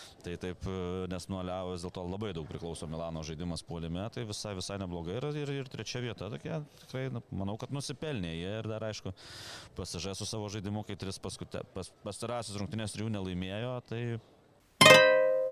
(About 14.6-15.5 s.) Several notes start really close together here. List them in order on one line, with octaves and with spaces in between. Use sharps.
C6 D#5 C5 B5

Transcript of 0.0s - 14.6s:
Tai taip, e, nes nuo Leo vis dėlto labai daug priklauso Milano mano žaidimas puolime, tai visai, visai neblogai. Ir, ir, ir trečia vieta tokia, tikrai, na, manau, kad nusipelnė jie. Ir dar aišku, pasižė su savo žaidimu, kai tris paskutė, pas, pastarasis rungtynės trijų nelaimėjo, tai